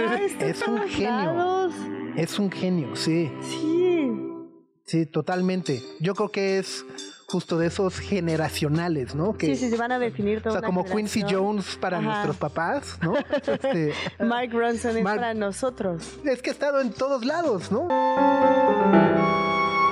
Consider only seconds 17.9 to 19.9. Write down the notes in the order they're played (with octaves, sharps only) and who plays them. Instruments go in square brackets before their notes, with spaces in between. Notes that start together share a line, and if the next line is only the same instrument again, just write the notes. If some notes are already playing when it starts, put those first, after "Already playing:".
Already playing: [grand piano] C4 [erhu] A5
[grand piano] C#4
C4
G#3
G3
E3
E3
[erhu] C#6